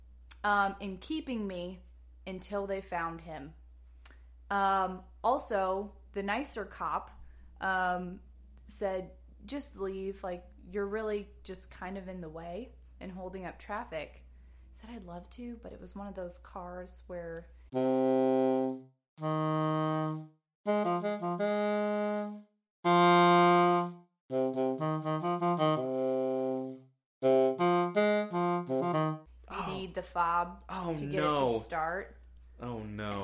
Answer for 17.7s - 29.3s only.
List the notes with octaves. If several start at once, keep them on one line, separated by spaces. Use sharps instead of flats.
C3
D#3
G#3
F3
G#3
F3
G#3
F3
C3
C3
D#3
D#3
F3
F3
D#3
C3
C3
F3
G#3
F3
C3
F3
D#3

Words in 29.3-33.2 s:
you need the fob Oh, to get it to start. Oh no.